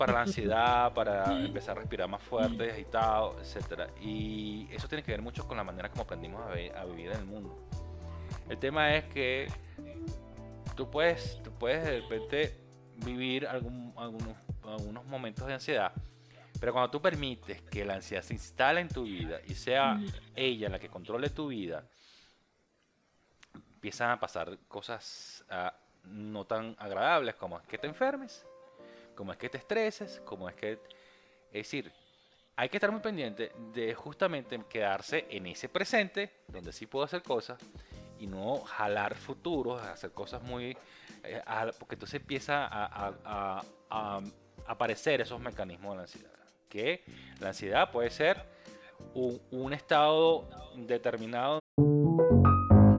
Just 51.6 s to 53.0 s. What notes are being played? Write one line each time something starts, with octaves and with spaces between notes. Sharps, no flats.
D3
E3
B4
F#1
D#6
G#1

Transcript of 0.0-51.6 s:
para la ansiedad, para empezar a respirar más fuerte, agitado, etc. Y eso tiene que ver mucho con la manera como aprendimos a, vivir en el mundo. El tema es que tú puedes, tú puedes de repente vivir algún, algunos, algunos momentos de ansiedad, pero cuando tú permites que la ansiedad se instale en tu vida y sea ella la que controle tu vida, empiezan a pasar cosas ah, no tan agradables como es que te enfermes, como es que te estreses, como es que... Es decir, hay que estar muy pendiente de justamente quedarse en ese presente, donde sí puedo hacer cosas, y no jalar futuros, hacer cosas muy... Eh, porque entonces empieza a, aparecer esos mecanismos de la ansiedad. Que la ansiedad puede ser un, estado determinado